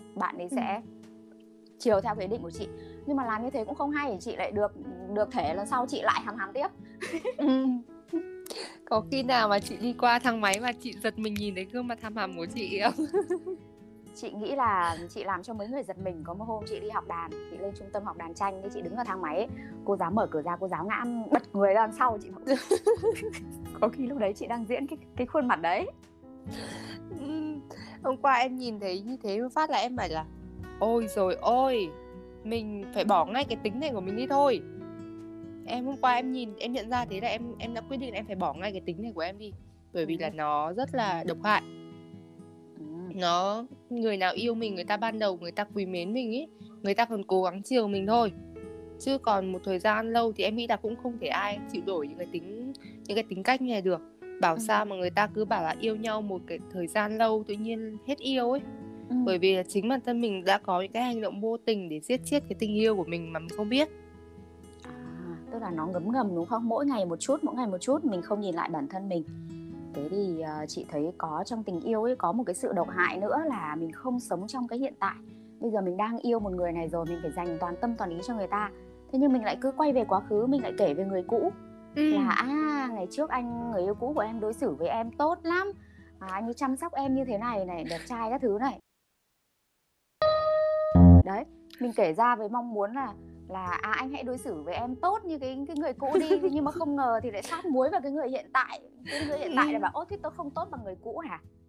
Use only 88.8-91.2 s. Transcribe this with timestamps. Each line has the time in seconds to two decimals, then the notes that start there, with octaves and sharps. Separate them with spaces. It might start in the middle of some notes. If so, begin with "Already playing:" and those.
90.22 D#5
90.95 F2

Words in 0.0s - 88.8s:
Bạn ấy sẽ chiều theo cái định của chị. Nhưng mà làm như thế cũng không hay. Chị lại được được thể lần sau chị lại hầm hầm tiếp có khi nào mà chị đi qua thang máy mà chị giật mình nhìn thấy gương mặt tham hầm của chị không? Chị nghĩ là chị làm cho mấy người giật mình. Có một hôm chị đi học đàn chị lên trung tâm học đàn tranh thì chị đứng ở thang máy ấy. cô giáo mở cửa ra cô giáo ngã bật người ra sau chị. Có khi lúc đấy chị đang diễn cái cái khuôn mặt đấy. Hôm qua em nhìn thấy như thế phát là em bảo là ôi rồi ôi mình phải bỏ ngay cái tính này của mình đi thôi em hôm qua em nhìn em nhận ra thế là em em đã quyết định là em phải bỏ ngay cái tính này của em đi bởi vì là ừ. nó rất là độc hại ừ. nó người nào yêu mình người ta ban đầu người ta quý mến mình ý người ta còn cố gắng chiều mình thôi chứ còn một thời gian lâu thì em nghĩ là cũng không thể ai chịu đổi những cái tính những cái tính cách như này được bảo Ừ. sao mà người ta cứ bảo là yêu nhau một cái thời gian lâu tự nhiên hết yêu ấy Ừ. bởi vì là chính bản thân mình đã có những cái hành động vô tình để giết chết cái tình yêu của mình mà mình không biết là nó ngấm ngầm đúng không? Mỗi ngày một chút, mỗi ngày một chút mình không nhìn lại bản thân mình. Thế thì ờ, chị thấy có trong tình yêu ấy có một cái sự độc hại nữa là mình không sống trong cái hiện tại. Bây giờ mình đang yêu một người này rồi mình phải dành toàn tâm toàn ý cho người ta. Thế nhưng mình lại cứ quay về quá khứ, mình lại kể về người cũ ừ. là à ngày trước anh người yêu cũ của em đối xử với em tốt lắm. À, anh ấy chăm sóc em như thế này này, đẹp trai các thứ này.